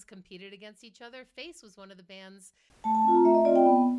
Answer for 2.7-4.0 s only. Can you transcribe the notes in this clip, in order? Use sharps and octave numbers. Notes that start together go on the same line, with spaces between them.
A3 A5
A5
C4 F4
A#5
A3 E5
D#5
C4 F4 D5
G5
B3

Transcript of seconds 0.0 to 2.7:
competed against each other. Face was one of the bands